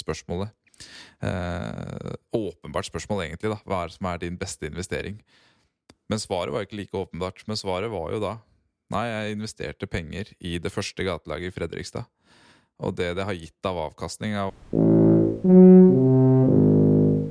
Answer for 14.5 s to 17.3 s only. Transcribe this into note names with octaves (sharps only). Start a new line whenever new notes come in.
A1
F#3
C3
G#1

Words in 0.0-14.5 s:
spørsmålet. Eh, åpenbart spørsmål, egentlig. da, Hva er det som er din beste investering? Men svaret var ikke like åpenbart. Men svaret var jo da Nei, jeg investerte penger i det første gatelaget i Fredrikstad. Og det det har gitt av avkastning,